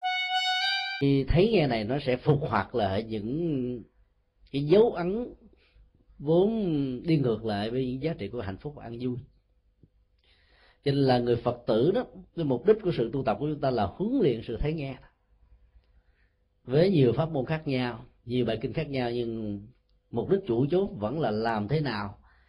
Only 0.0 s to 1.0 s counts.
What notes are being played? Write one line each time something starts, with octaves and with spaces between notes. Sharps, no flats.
F#5
F#5
G5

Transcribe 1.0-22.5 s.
thấy nghe này nó sẽ phục hoạt lại những cái dấu ấn vốn đi ngược lại với những giá trị của hạnh phúc và an vui. Cho nên là người phật tử đó, cái mục đích của sự tu tập của chúng ta là huấn luyện sự thấy nghe với nhiều pháp môn khác nhau, nhiều bài kinh khác nhau, nhưng mục đích chủ chốt vẫn là làm thế nào